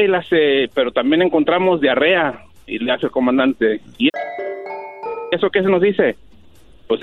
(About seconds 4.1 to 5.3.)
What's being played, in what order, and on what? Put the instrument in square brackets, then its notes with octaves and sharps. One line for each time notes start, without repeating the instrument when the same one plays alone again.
[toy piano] D5 F5 G5
G4 D5
G5 A5
A#4 A5